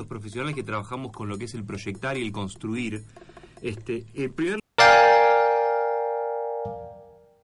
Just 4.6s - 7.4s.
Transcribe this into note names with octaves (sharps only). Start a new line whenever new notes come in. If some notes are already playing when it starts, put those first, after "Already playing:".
A#4 D5 F5 G5 G#5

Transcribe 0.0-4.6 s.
los profesionales que trabajamos con lo que es el proyectar y el construir, este, en primer